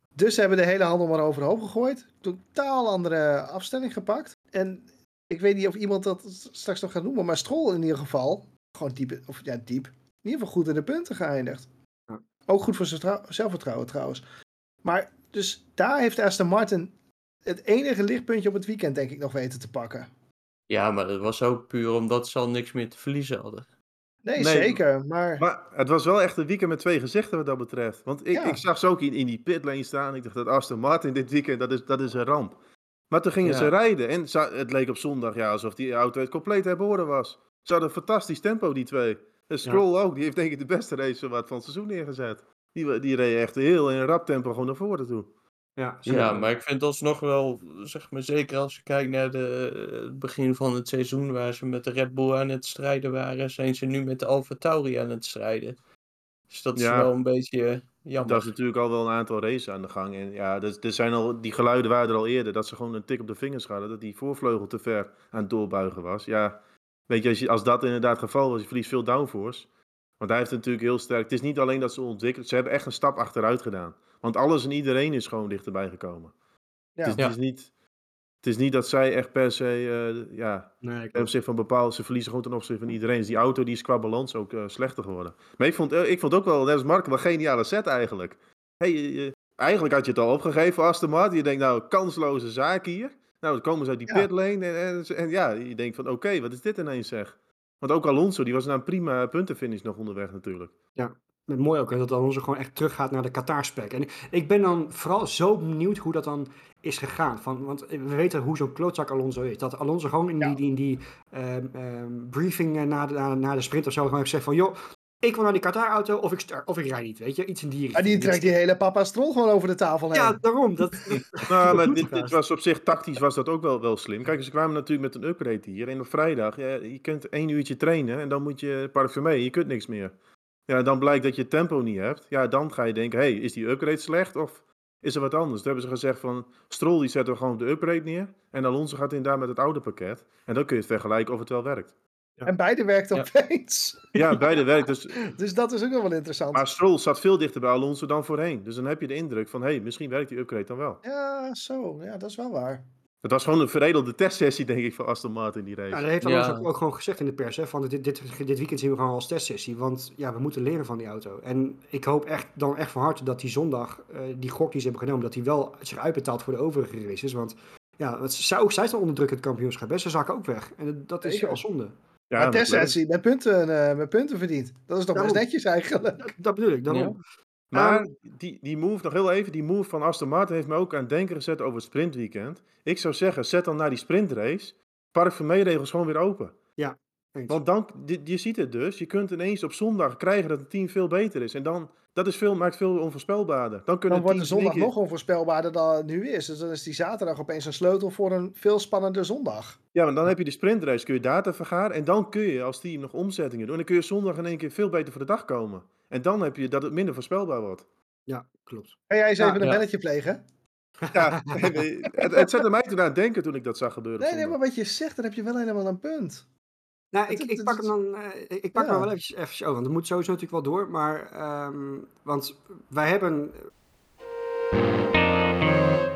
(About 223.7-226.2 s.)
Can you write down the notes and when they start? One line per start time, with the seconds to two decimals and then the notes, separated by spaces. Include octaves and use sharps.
224.25 A#4 C5
224.73 G2 A#2
225.14 F2 D4 D#4
225.62 D#3 C5 C#5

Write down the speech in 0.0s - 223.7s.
Dus ze hebben de hele handel maar overhoop gegooid. Totaal andere afstelling gepakt. En ik weet niet of iemand dat straks nog gaat noemen, maar Stroll in ieder geval, gewoon diep, of ja, diep, in ieder geval goed in de punten geëindigd. Ja. Ook goed voor zijn trou- zelfvertrouwen trouwens. Maar dus daar heeft Aston Martin het enige lichtpuntje op het weekend, denk ik, nog weten te pakken. Ja, maar dat was ook puur omdat ze al niks meer te verliezen hadden. Nee, Nee, zeker. Maar Maar het was wel echt een weekend met twee gezichten wat dat betreft. Want ik, Ja. ik zag ze ook in, in die pitlane staan. Ik dacht dat Aston Martin dit weekend, dat is, dat is een ramp. Maar toen gingen Ja. ze rijden. En het leek op zondag ja, alsof die auto het compleet herboren was. Ze hadden een fantastisch tempo, die twee. En Stroll ook. Die heeft denk ik de beste race wat van het seizoen neergezet. Die, die reed echt heel in een rap tempo gewoon naar voren toe. Ja, Ja, maar ik vind alsnog wel, zeg maar, zeker als je kijkt naar de, het begin van het seizoen waar ze met de Red Bull aan het strijden waren, zijn ze nu met de Alfa Tauri aan het strijden. Dus dat is Ja. wel een beetje jammer. Dat is natuurlijk al wel een aantal races aan de gang. En ja, er, er zijn al, die geluiden waren er al eerder. Dat ze gewoon een tik op de vingers hadden. Dat die voorvleugel te ver aan het doorbuigen was. Ja, weet je, als, je, als dat inderdaad het geval was, je verliest veel downforce. Want hij heeft het natuurlijk heel sterk. Het is niet alleen dat ze ontwikkeld. Ze hebben echt een stap achteruit gedaan. Want alles en iedereen is gewoon dichterbij gekomen. ja. Het, is, Ja. het, is niet, het is niet dat zij echt per se, eh, ja, Nee, ten opzichte van bepaalde, ze verliezen gewoon ten opzichte van iedereen. Dus die auto die is qua balans ook eh, slechter geworden. Maar ik vond, eh, ik vond ook wel, net als Mark, wel een geniale set eigenlijk. Hey, eigenlijk had je het al opgegeven voor Aston Martin. Je denkt nou, kansloze zaak hier. Nou, dan komen ze uit die Ja. pitlane en, en, en ja, je denkt van oké, wat is dit ineens zeg. Want ook Alonso, die was naar een prima puntenfinish nog onderweg natuurlijk. Mooi ook hè, dat Alonso gewoon echt teruggaat naar de Qatar-spec. En ik- ben dan vooral zo benieuwd hoe dat dan is gegaan. Van, want we weten hoe zo'n klootzak Alonso is. Dat Alonso gewoon in Ja. die, die, in die ehm, ehm, briefing eh, na de, na, na de sprint of zo gewoon heeft gezegd van... joh, ik wil naar die Qatar-auto of ik, ster- of ik rijd niet, weet je. Iets in die Maar die richting. trekt die hele papa Stroll gewoon over de tafel heen. Ja, daarom. Dat, dat- Nou, maar dit, dit was op zich tactisch was dat ook wel, wel slim. Kijk, ze kwamen natuurlijk met een upgrade hier. En op vrijdag, ja, je kunt één uurtje trainen en dan moet je parfumé. Je kunt niks meer. Ja, dan blijkt dat je tempo niet hebt. Ja, dan ga je denken, hey, is die upgrade slecht of is er wat anders? Toen hebben ze gezegd van, Stroll die zetten we gewoon op de upgrade neer. En Alonso gaat inderdaad met het oude pakket. En dan kun je het vergelijken of het wel werkt. En beide werkten Ja. opeens. Ja, beide werkt. Dus, Dus dat is ook nog wel interessant. maar Stroll zat veel dichter bij Alonso dan voorheen. Dus dan heb je de indruk van, hey, misschien werkt die upgrade dan wel. Ja, zo. Ja, dat is wel waar. Het was gewoon een veredelde testsessie, denk ik, voor Aston Martin die race. ja, dat heeft. Alonso ook, ook gewoon gezegd in de pers. Hè, van dit, dit, dit weekend zien we gewoon als testsessie. Want ja, we moeten leren van die auto. En ik hoop echt dan echt van harte dat die zondag, eh, die gok die ze hebben genomen, dat die wel zich uitbetaalt voor de overige races. Want ja, het, zij, ook zij staan onder druk het kampioenschap. Hè. Ze zakken ook weg. En dat is wel zonde. Ja, maar testsessie met punten, eh, met punten verdiend. Dat is toch best netjes eigenlijk. Dat, dat bedoel ik, daarom. Maar die, die move, nog heel even, die move van Aston Martin heeft me ook aan het denken gezet over het sprintweekend. Ik zou zeggen, zet dan naar die sprintrace, parfumé-regels gewoon weer open. Eens. Want dan, je, je ziet het dus, je kunt ineens op zondag krijgen dat het team veel beter is. En dan, dat is veel, maakt veel onvoorspelbaarder. Dan kunnen Dan wordt de zondag nog onvoorspelbaarder dan het nu is. Dus dan is die zaterdag opeens een sleutel voor een veel spannender zondag. Ja, want dan heb je de sprintrace, kun je data vergaren. En dan kun je als team nog omzettingen doen. En dan kun je zondag in één keer veel beter voor de dag komen. En dan heb je dat het minder voorspelbaar wordt. Ja, klopt. Kan jij eens Ja, even een ja. belletje plegen? Ja, het, het zette mij toen aan het denken toen ik dat zag gebeuren. Nee, nee, maar wat je zegt, dan heb je wel helemaal een punt. Nou, ik, Het- ik pak hem dan eh, ik pak Ja. hem wel eventjes, eventjes over, want het moet sowieso natuurlijk wel door. Maar, ehm, want wij hebben